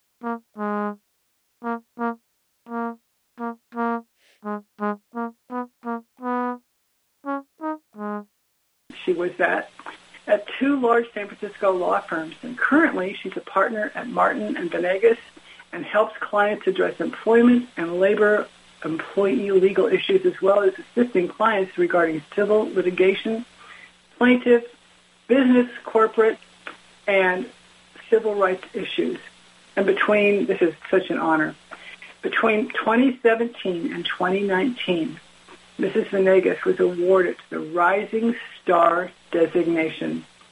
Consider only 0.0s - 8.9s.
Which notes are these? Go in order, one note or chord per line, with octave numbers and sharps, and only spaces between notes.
A#3
G#3
A#3
A#3
A#3
A#3
A#3
G#3
G#3
A#3
B3
A#3
B3
C#4
D#4
G#3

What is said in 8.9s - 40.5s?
She was that at two large San Francisco law firms, and currently she's a partner at Martin and Venegas and helps clients address employment and labor employee legal issues as well as assisting clients regarding civil litigation, plaintiff, business, corporate, and civil rights issues. And between, this is such an honor, between 2017 and 2019, Mrs. Venegas was awarded the Rising Star designation.